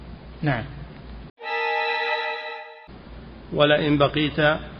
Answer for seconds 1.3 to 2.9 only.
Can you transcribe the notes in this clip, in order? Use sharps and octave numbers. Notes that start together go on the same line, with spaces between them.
A#4 D#5 G#5 A5 E6 B6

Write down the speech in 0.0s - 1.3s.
نعم.